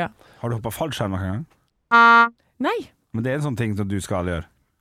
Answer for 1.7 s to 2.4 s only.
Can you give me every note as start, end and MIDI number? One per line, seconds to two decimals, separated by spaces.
1.92 2.22 58